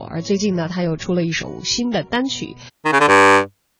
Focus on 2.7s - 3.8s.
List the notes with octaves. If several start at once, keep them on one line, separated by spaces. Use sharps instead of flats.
D#3
C#3
D3
G2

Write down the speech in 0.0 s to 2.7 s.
而最近呢，他又出了一首新的单曲，